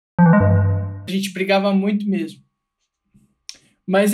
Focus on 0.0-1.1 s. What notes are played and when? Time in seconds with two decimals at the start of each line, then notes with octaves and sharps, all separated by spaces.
0.19 F3
0.26 E3
0.33 G#3
0.40 G2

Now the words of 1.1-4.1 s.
gente brigava muito mesmo. Mas